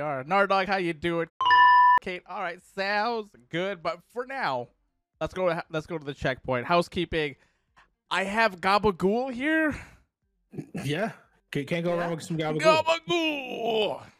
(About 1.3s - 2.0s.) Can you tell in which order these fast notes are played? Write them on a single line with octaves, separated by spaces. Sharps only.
C6 B5 A6